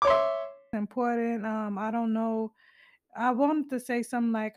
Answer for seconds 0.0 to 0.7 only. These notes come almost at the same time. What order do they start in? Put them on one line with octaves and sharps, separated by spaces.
D6 C#5 C6 E5